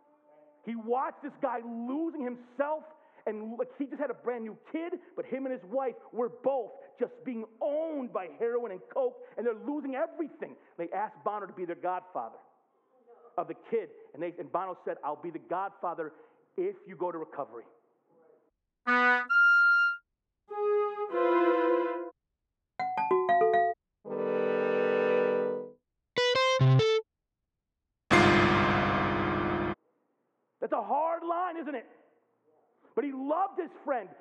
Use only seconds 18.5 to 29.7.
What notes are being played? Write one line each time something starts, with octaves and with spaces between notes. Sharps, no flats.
B3
F6
G#4
E4 F4 B4 C5
F#5
A5
F#4
F5
A4
F5
D#3 G3 B3 A4 B4
B4
C5
C3
A4
G1 C2 G#2 F4 C7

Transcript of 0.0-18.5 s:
He watched this guy losing himself and like he just had a brand new kid, but him and his wife were both just being owned by heroin and coke, and they're losing everything. They asked Bono to be their godfather of the kid, and, they, and Bono said, I'll be the godfather if you go to recovery.